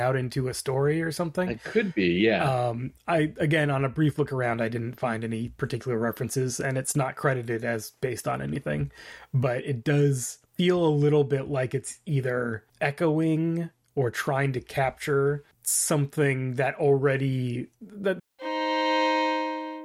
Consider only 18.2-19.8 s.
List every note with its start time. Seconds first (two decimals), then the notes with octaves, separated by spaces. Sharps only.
18.41 D#4 C5